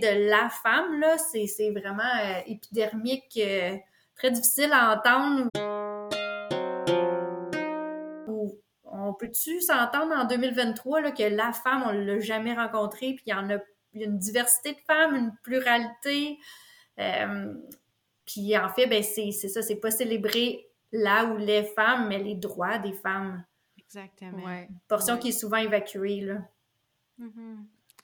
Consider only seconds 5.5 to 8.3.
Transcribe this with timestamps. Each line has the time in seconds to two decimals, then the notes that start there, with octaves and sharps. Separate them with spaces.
5.55 G#3
6.11 D#5 F5
6.51 F#3 C4
6.87 F3 F#3
7.53 D#4